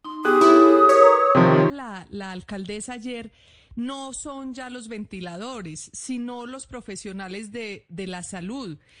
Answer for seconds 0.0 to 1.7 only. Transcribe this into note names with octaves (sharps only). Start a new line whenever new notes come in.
D#4 C6
B3 G4 G#4 D#6 F#6
E4 A4 C#5
A#4 B4 C#5
A#5
C3 D#3 F3 D#4 G4 C6